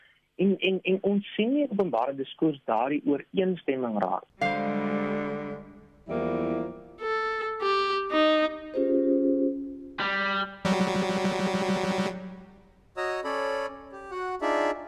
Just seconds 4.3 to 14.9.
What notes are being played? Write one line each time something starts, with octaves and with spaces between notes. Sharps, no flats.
D3 G3 G#3 C5 F5
E2 F3 G3 A#3 E4
A4
G4
D#4
C#4 F4 G4 G#4 C5
G3
F#3 G3
F#4 C#5 D#5 A#5 D#6 E6
C#4 A4 C#5 D5 B5
G4
F#4 F#5
D4 D#4 F4 G#4 D5 E5